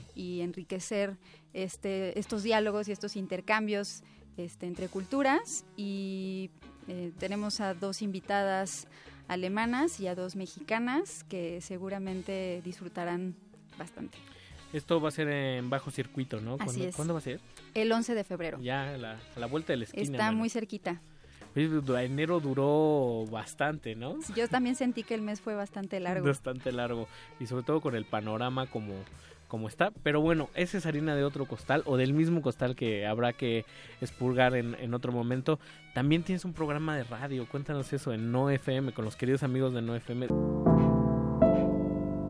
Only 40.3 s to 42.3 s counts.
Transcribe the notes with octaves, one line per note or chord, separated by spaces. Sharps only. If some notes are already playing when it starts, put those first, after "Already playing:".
Already playing: D2 D3 F3
D2 C3 E3
G1 G2 D3 F3 E5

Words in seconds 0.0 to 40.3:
y enriquecer este, estos diálogos y estos intercambios este, entre culturas y eh, tenemos a dos invitadas alemanas y a dos mexicanas que seguramente disfrutarán bastante. Esto va a ser en bajo circuito, ¿no? Así ¿Cuándo, es. ¿cuándo va a ser? El 11 de febrero. Ya a la, a la vuelta de la esquina. Está mano. muy cerquita. Enero duró bastante, ¿no? Yo también sentí que el mes fue bastante largo. Bastante largo. Y sobre todo con el panorama como, como está. Pero bueno, esa es harina de otro costal o del mismo costal que habrá que expurgar en, en otro momento. También tienes un programa de radio. Cuéntanos eso en No FM, con los queridos amigos de No FM.